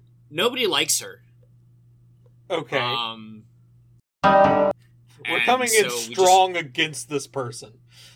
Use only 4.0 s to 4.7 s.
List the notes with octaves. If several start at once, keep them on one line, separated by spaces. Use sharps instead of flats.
G3 D#4
D3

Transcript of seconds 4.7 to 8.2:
We're coming in so just- strong against this person.